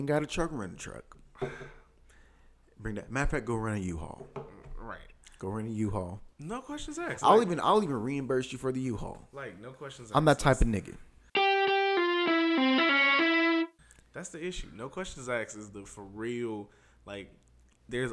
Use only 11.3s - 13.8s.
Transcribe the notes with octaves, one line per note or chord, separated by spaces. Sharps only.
G4
G4
F4
E4
C4
E4
C#4
E4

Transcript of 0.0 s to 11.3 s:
ain't got a truck, rent a truck. Bring that. Matter of fact, go run a U-Haul. Right. Go rent a U-Haul. No questions asked. I'll Like- even I'll even reimburse you for the U-Haul. like no questions. Asked. I'm that type of nigga.